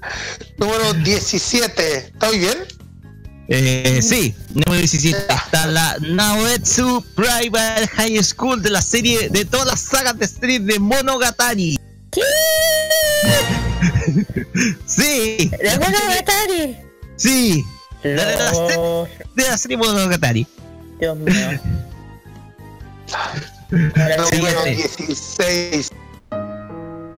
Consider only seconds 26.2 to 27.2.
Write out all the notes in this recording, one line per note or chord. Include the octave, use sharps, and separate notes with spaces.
G#2 D#5
E3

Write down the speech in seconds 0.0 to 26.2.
Número 17. ¿Está muy bien? Eh, sí, número 17 está la Naoetsu Private High School de la serie de todas las sagas de Street de Monogatari. ¿Qué? Sí, ¿De Monogatari? sí, La de Lol, de la serie Monogatari. Dios mío. Ahora Número Siguiente. 16.